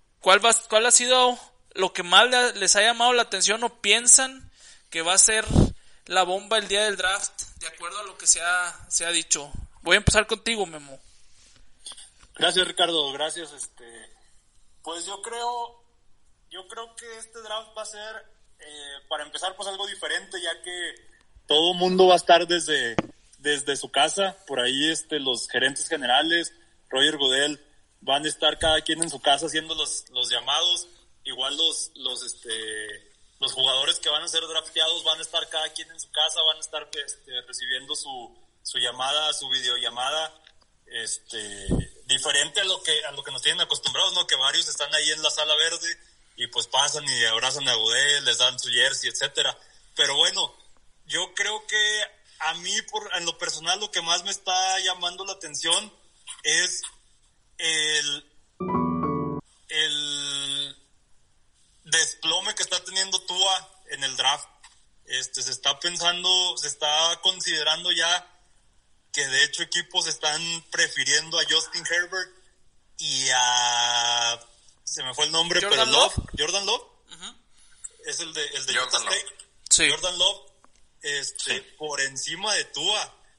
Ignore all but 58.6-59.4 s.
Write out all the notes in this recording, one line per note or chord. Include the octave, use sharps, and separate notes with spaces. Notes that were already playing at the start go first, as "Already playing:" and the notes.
Already playing: E2 F#3 D6
B5
E2 C#6
D3 C#6